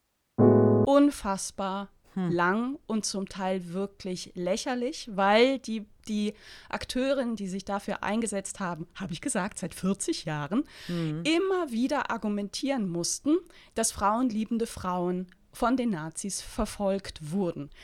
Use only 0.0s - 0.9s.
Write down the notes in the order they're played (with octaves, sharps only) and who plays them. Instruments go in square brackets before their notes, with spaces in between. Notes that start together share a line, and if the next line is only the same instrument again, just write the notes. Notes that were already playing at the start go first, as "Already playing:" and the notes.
[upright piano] A2 G#3 B3 F#4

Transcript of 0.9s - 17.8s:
unfassbar hm. lang und zum Teil wirklich lächerlich, weil die, die Akteurinnen, die sich dafür eingesetzt haben, habe ich gesagt, seit 40 Jahren, hm. immer wieder argumentieren mussten, dass frauenliebende Frauen von den Nazis verfolgt wurden.